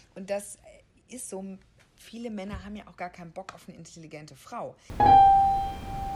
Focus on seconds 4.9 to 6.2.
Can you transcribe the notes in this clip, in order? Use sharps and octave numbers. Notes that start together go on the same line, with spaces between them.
G#5
G5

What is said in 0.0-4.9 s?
und das ist so, viele Männer haben ja auch gar keinen Bock auf eine intelligente Frau.